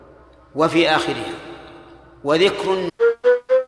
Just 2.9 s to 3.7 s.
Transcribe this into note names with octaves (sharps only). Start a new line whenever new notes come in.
A#4
B4
C5